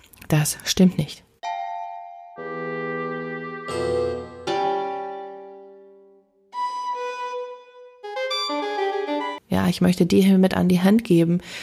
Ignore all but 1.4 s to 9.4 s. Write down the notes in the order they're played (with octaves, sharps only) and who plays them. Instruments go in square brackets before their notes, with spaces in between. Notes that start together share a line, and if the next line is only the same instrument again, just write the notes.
[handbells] F5 G5 A5
[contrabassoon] E2 [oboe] G4
[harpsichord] F2 B2 C5 [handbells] B4
[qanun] G3 C#4 D5 G5
[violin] B5
B4
[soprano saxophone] G#4
C5
D6
D4
G#4
G4
G#4
D4
B5